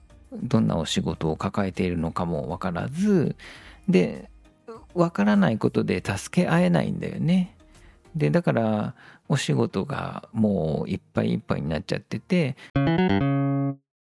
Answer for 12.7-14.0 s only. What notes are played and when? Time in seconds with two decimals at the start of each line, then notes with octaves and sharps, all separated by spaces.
12.76 C#3
12.87 E3
12.98 F#3
13.09 G2
13.21 C#3